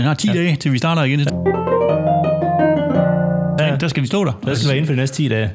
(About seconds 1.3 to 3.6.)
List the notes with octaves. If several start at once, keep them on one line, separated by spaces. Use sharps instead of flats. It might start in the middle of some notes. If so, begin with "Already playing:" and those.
Already playing: F2 C3 F3
G4
A4
C5
A#4
D5
F2 D#3 D#5
F5
D#5
F4
D#4
D4
C4
F2 D3 F3 D4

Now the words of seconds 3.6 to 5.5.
træning. Der skal de stå der. Der skal være inden for de næste 10 dage.